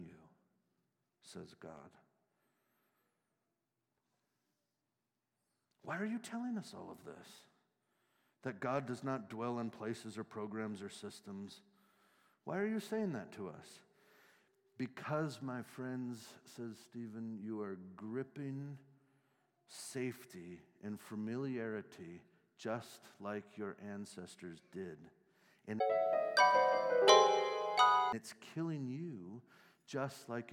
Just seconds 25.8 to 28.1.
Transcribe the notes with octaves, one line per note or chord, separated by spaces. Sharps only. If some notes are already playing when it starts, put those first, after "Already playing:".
Already playing: A4 C#5 F#5
E5
D#5
D5 F#5 B5 D6 G6
C5
C5
B4
G4
G#4 A4 C5 D#5 G5 C6
F#5 B5 D#6 F#6